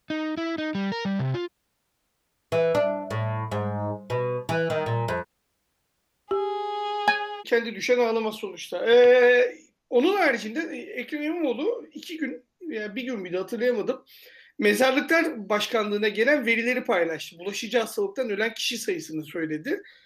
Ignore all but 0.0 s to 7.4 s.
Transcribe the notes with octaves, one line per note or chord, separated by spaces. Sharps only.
D#4
E4
D#4
G3
A#4
G3
C3
F4
E3
D4
A2
G#2
B2
E3
D#3
A#2
F2
G4 G#4
G#5